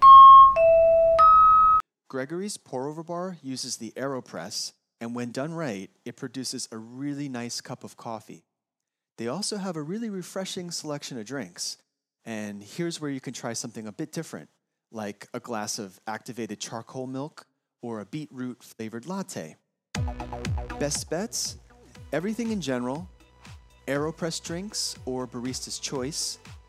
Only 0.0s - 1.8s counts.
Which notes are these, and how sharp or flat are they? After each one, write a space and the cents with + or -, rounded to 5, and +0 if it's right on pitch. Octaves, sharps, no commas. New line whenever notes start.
C#6 -45
E5 +0
D#6 +40